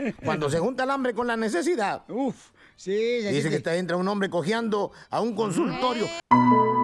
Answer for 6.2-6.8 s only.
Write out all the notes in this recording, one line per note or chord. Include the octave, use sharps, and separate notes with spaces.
B2 B5
A3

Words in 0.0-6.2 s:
Cuando se junta el hambre con la necesidad. Uf, sí. Dice que está, entra un hombre cojeando a un consultorio.